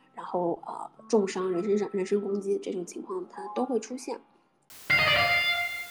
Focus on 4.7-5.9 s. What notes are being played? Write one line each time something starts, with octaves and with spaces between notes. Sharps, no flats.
F5
D#5
D5
F5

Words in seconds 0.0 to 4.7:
然后呃重伤、人身上人身攻击这种情况它都会出现。